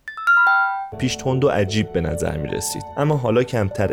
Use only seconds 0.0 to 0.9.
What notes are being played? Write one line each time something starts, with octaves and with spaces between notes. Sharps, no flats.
A6
E6
F6
B5
G5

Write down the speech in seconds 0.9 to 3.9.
پیش تند و عجیب به نظر می رسید اما حالا کمتر